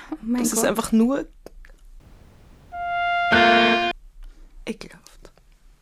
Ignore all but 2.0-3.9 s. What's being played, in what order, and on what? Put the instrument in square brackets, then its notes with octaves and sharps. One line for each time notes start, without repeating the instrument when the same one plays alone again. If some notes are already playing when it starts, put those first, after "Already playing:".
[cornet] F5
[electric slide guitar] A3 A#3 [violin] F4 [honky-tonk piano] F#6 G6